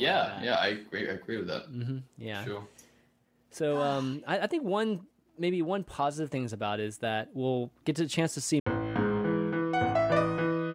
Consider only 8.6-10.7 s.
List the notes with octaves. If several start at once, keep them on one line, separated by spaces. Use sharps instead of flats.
A1
G#2
E3
E3
F#5
A1
E5
E3 D5
D#5
E3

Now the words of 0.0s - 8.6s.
like yeah, that. yeah, I agree. I agree with that. yeah. Sure. So um, I, I think one maybe one positive things about it is that we'll get to the chance to see